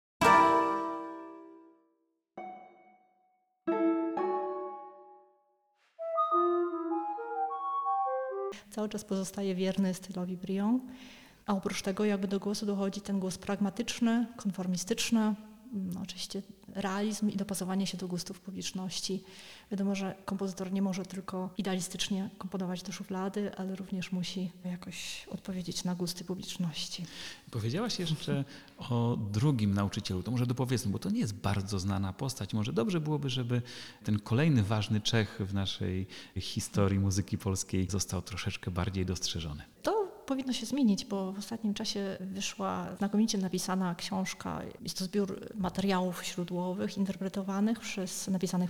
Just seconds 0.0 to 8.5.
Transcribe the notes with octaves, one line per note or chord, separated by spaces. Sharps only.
E4 G4 A#4 D5
F#5
E4 A4
F#4 D5 G#5
E5
D#6
F4
E4
G#5
A#4
G5
C#6
G5
C5
G4